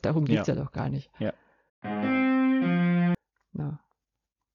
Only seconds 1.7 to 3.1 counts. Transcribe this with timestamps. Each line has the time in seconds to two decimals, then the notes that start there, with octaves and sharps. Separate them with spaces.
1.84 G#2
2.03 C4
2.62 F3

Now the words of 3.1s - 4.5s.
Na.